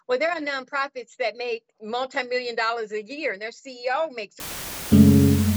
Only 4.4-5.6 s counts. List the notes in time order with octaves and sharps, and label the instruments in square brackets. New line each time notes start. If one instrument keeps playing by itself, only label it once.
[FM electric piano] F#2 G#3 A3 [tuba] C#3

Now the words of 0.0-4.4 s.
Well, there are nonprofits that make multi million dollars a year, and their CEO makes